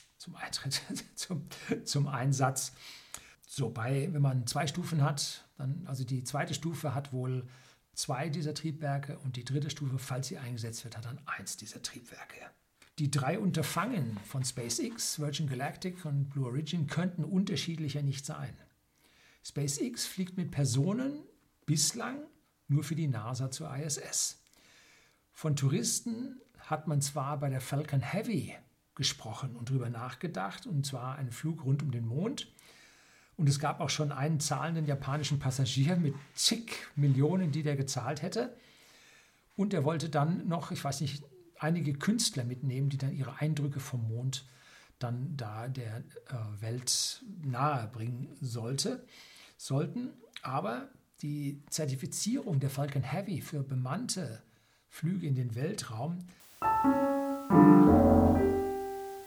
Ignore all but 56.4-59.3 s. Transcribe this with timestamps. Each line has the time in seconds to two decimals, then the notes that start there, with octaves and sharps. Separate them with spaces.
56.62 A5 E6
56.84 C#4
57.50 D3 F3 G3
57.87 F1 D#2 D#3 C#5
58.35 G4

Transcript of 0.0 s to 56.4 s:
zum Eintritt, zum, zum Einsatz. So, bei, wenn man zwei Stufen hat, dann, also die zweite Stufe hat wohl zwei dieser Triebwerke und die dritte Stufe, falls sie eingesetzt wird, hat dann eins dieser Triebwerke. Die drei Unterfangen von SpaceX, Virgin Galactic und Blue Origin könnten unterschiedlicher nicht sein. SpaceX fliegt mit Personen bislang nur für die NASA zur ISS. Von Touristen hat man zwar bei der Falcon Heavy gesprochen und darüber nachgedacht, und zwar einen Flug rund um den Mond. Und es gab auch schon einen zahlenden japanischen Passagier mit zig Millionen, die der gezahlt hätte. Und er wollte dann noch, ich weiß nicht, einige Künstler mitnehmen, die dann ihre Eindrücke vom Mond dann da der äh, Welt nahe bringen sollte, sollten. Aber die Zertifizierung der Falcon Heavy für bemannte Flüge in den Weltraum